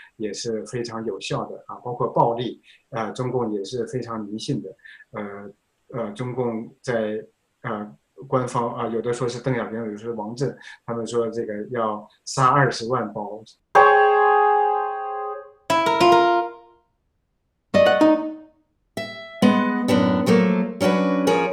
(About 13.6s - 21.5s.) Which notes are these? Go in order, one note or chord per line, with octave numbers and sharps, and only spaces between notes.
G#4 C5 C#5 G5
E4
A#4
F4
A#4
A3 D5 D#5
F#5
D#4
E5
G#3 B3 D#5 F#5
F#2 A2 B3 D4
F3 F#3 A3 A#3
F#3 C#4 D4 F#4 B4
F3 C#4 G#4 A#4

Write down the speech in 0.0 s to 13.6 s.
也是非常有效的啊。包括暴力啊，中共也是非常迷信的。呃呃，中共在呃官方啊有的说是邓小平，有的说王震，他们说这个要杀二十万保